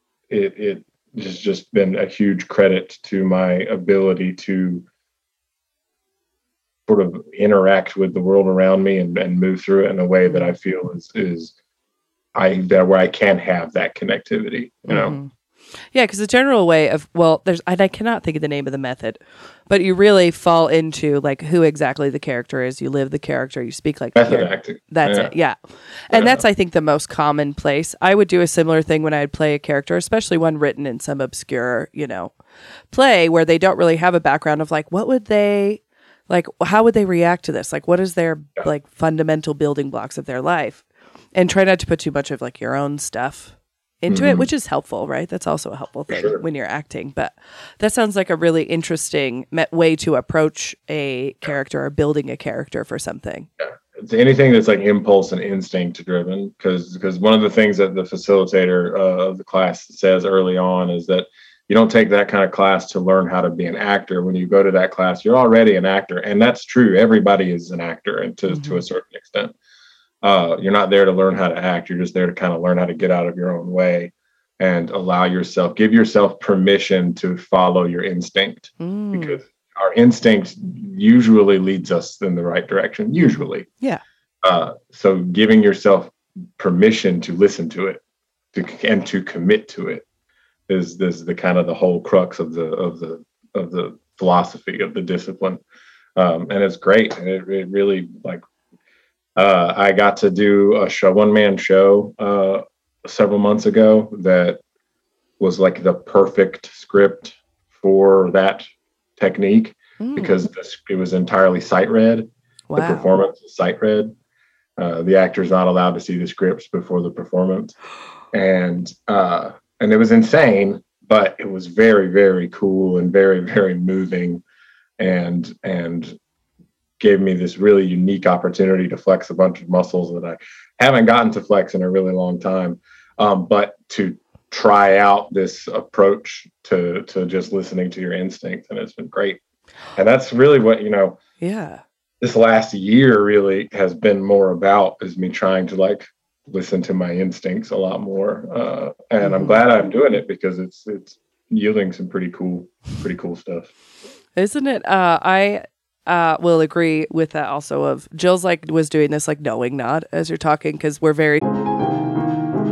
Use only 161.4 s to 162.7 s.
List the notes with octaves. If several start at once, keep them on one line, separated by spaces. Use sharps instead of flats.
C#3 G#3 C4 G#5
A#5
G#5
C3 D#3 A#3 G5
D#3 A#3
C3 D#3 G#3